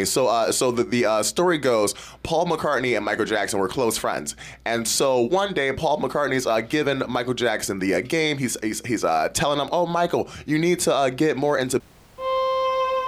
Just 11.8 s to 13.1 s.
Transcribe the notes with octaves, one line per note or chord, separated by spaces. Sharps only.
C5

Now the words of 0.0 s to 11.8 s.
So, uh, so the, the uh, story goes: Paul McCartney and Michael Jackson were close friends, and so one day Paul McCartney's uh, giving Michael Jackson the uh, game. He's he's, he's uh, telling him, "Oh, Michael, you need to uh, get more into